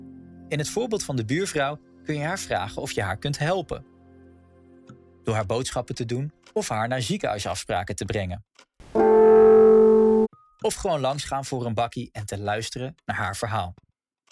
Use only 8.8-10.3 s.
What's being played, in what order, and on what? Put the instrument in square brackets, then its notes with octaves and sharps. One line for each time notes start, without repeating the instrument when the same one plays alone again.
[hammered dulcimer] A3 F4 G4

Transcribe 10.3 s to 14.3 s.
Of gewoon langsgaan voor een bakkie en te luisteren naar haar verhaal.